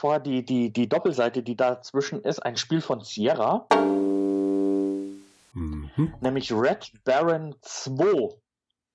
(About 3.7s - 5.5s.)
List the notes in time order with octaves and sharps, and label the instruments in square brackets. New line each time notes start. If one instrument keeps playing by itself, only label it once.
[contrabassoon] G2 [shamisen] C#3 A3 A#4